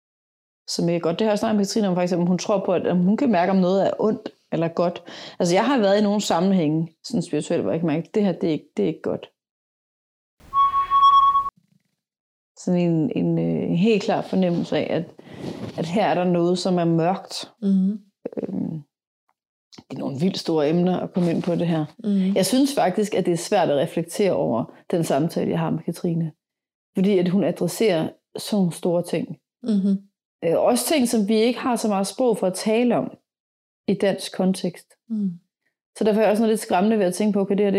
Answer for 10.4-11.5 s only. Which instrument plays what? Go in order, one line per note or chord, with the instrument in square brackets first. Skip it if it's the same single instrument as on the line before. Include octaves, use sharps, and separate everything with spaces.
[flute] C#6